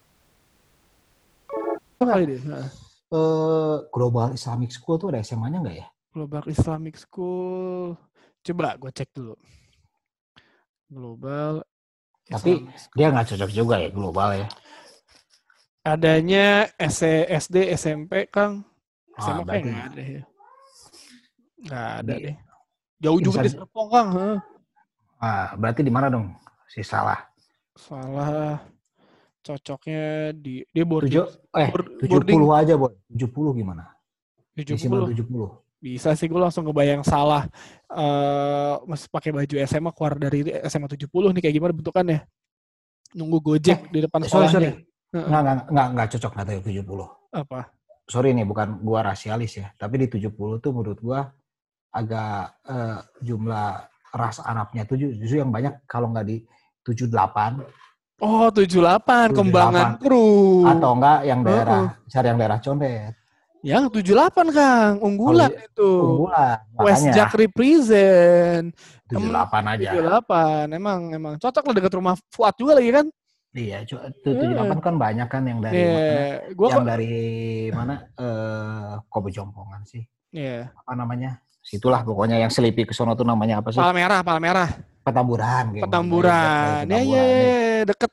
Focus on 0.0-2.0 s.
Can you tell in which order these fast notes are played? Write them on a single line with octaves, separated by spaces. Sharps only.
C#5 A4 E4 G#4 F4